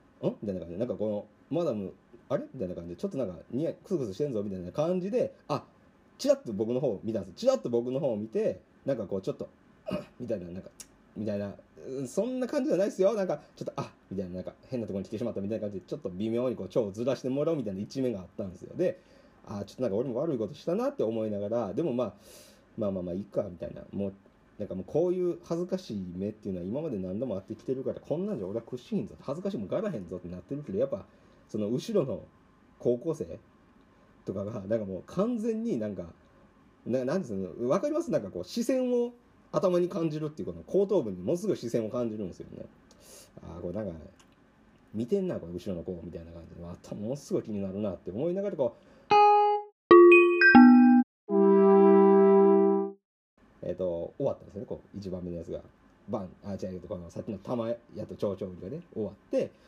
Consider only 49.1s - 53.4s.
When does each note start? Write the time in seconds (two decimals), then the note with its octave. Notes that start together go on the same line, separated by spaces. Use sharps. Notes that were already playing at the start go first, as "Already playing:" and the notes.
49.11 G#4
49.91 F4
50.12 D#7
50.41 G6
50.55 B3
51.31 G3 E4 G4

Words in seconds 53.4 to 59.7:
えっ、ー、と、終わったんですよね、こう、一番目のやつが。バン、あ、違う、このさっきの玉やと蝶々がね、終わって、